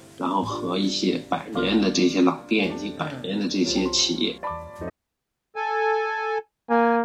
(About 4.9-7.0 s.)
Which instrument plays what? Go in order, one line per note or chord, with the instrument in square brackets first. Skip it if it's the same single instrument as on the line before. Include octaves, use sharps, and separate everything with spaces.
[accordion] A4 G#5
[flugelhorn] A#3 [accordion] G#5